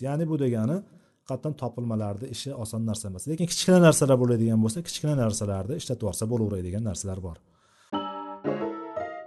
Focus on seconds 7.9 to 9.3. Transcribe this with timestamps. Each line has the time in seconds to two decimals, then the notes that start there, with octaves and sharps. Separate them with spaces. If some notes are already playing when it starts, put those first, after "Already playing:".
7.92 G3 D4 G#5 A#5 E6 F#7
8.44 D3 G#3 F4 G#4 C5 C#5
8.60 E4 A4 A#4
8.96 D#5 F5